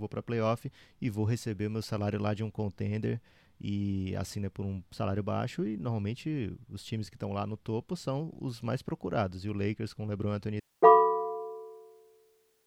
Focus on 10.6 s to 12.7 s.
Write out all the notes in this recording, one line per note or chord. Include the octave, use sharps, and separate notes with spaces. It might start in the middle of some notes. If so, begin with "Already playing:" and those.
F#4 A4 F5 B5 D6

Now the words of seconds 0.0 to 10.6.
vou para playoff e vou receber meu salário lá de um contender e assina por um salário baixo e normalmente os times que estão lá no topo são os mais procurados e o Lakers com LeBron e Anthony